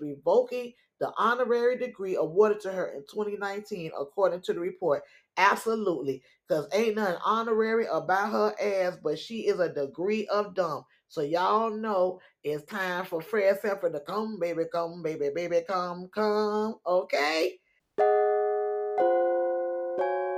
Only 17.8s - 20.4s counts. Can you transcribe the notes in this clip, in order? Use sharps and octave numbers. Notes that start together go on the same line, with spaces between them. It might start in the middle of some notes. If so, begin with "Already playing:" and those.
G#4 D#5 F#5
F4 C5 F#5
F#4 C#5 F5 G#5